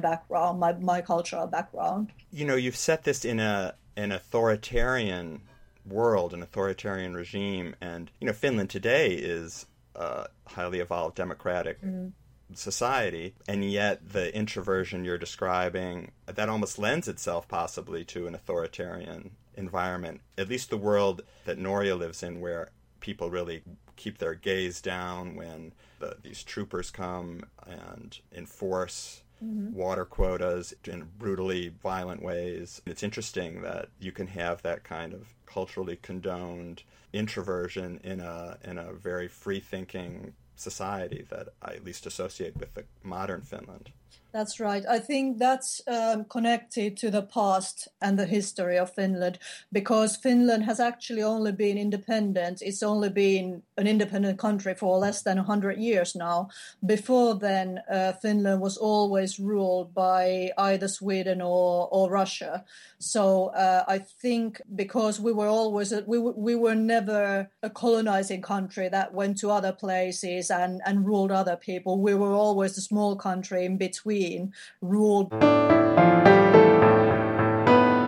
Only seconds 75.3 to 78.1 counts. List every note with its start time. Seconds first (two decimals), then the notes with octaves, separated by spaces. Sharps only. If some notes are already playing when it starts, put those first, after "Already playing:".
Already playing: A2
75.41 A2 D4
75.69 A2 E4
75.97 E3 F3 F4
76.25 A2 G3 G4
76.53 E3 A3 A4
76.82 A2
77.10 A2
77.39 A2
77.66 A2 B3 B4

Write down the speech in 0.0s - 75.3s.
background, my my cultural background. You know, you've set this in a an authoritarian world, an authoritarian regime, and you know, Finland today is a highly evolved democratic mm. Society, and yet the introversion you're describing that almost lends itself possibly to an authoritarian environment. At least the world that Noria lives in, where people really keep their gaze down when the, these troopers come and enforce mm-hmm. water quotas in brutally violent ways. It's interesting that you can have that kind of culturally condoned introversion in a in a very free thinking society that I at least associate with the modern Finland. That's right. I think that's um, connected to the past and the history of Finland because Finland has actually only been independent. It's only been an independent country for less than 100 years now. Before then, uh, Finland was always ruled by either Sweden or, or Russia. So uh, I think because we were always, a, we, we were never a colonizing country that went to other places and, and ruled other people. We were always a small country in between been ruled